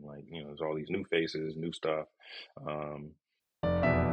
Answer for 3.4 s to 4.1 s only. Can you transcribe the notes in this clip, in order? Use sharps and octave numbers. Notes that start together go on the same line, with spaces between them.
F1 D5
E2 B2 E5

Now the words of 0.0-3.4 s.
Like, you know, there's all these new faces, new stuff. Um,